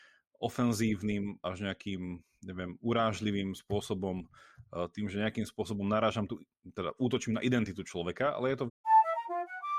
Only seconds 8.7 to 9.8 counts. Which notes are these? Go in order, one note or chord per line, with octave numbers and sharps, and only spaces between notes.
A5
E5
A#5
F4
F#5
D6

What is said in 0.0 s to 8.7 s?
ofenzívnym až nejakým, neviem, urážlivým spôsobom, e, tým, že nejakým spôsobom narážam tu, teda útočím na identitu človeka, ale je to